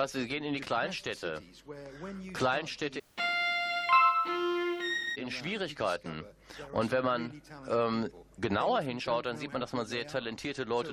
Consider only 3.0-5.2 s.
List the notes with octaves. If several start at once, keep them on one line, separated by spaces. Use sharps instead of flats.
F5
C6 E6
F4
A#6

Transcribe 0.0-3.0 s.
heißt, wir gehen in die Kleinstädte, Kleinstädte